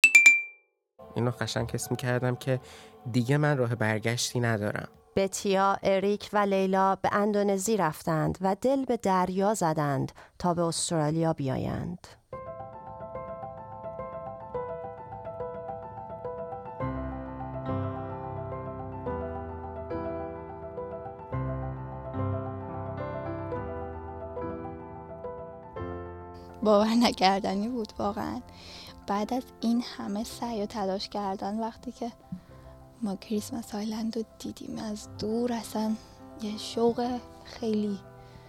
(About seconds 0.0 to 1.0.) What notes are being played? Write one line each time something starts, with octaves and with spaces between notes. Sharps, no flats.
E7
D7
D7